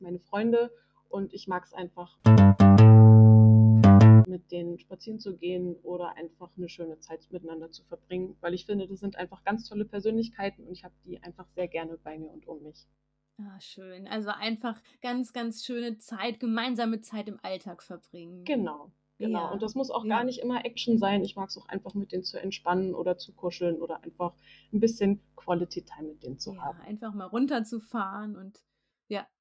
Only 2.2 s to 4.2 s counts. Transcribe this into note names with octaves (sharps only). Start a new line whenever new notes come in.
A2
G2
G2
A2
G2
A2